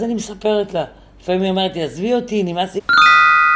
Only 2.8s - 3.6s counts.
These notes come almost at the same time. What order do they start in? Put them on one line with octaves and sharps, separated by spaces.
F6 F#6 D#6 D#7 B6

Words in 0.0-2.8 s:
אני מספרת לה. לפעמים היא אומרת לי, עזבי אותי, נמאס לי